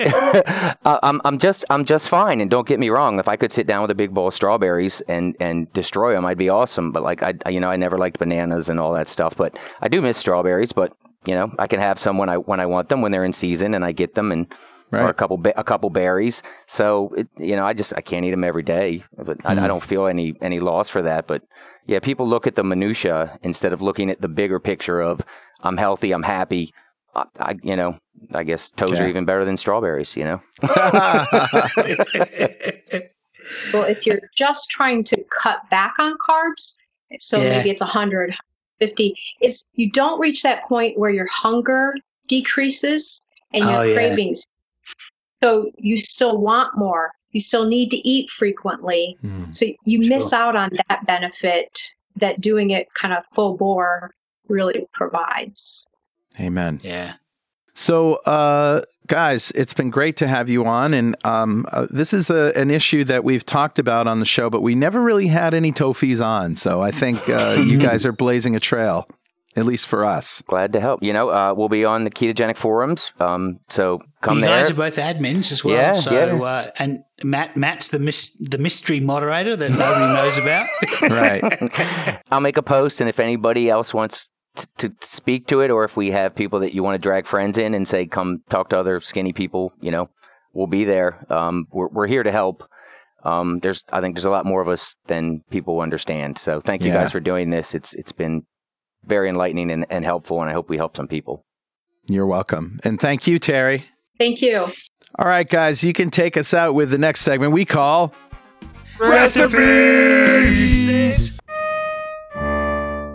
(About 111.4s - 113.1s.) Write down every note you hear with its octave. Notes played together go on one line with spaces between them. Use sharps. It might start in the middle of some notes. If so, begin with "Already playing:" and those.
D#5
D2 D5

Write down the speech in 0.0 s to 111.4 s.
Uh, I'm I'm just I'm just fine, and don't get me wrong. If I could sit down with a big bowl of strawberries and and destroy them, I'd be awesome. But like I you know I never liked bananas and all that stuff. But I do miss strawberries. But you know I can have some when I when I want them when they're in season, and I get them and or a couple a couple berries. So it, you know I just I can't eat them every day. But I, I don't feel any any loss for that. But yeah, people look at the minutia instead of looking at the bigger picture of I'm healthy, I'm happy. I, I you know I guess toes Yeah. are even better than strawberries. You know. Well, if you're just trying to cut back on carbs, so Yeah. maybe it's 100, 50, it's you don't reach that point where your hunger decreases and your Oh, yeah. cravings. So you still want more. You still need to eat frequently. Hmm. So you miss out on that benefit that doing it kind of full bore really provides. Amen. yeah. So, uh, guys, it's been great to have you on, and um, uh, this is a, an issue that we've talked about on the show, but we never really had any Tofis on. So, I think uh, you guys are blazing a trail, at least for us. Glad to help. You know, uh, we'll be on the ketogenic forums. Um, so come you there. guys are both admins as well. Yeah, so yeah. Uh, and Matt Matt's the mis- the mystery moderator that nobody knows about. Right. I'll make a post, and if anybody else wants t- to speak to it, or if we have people that you want to drag friends in and say, "Come talk to other skinny people," you know, we'll be there. Um, we're we're here to help. Um, there's, I think, there's a lot more of us than people understand. So thank you Yeah. guys for doing this. It's it's been very enlightening and, and helpful, and I hope we help some people. You're welcome. And thank you, Terry. Thank you. All right, guys, you can take us out with the next segment we call Recipe. Recipes.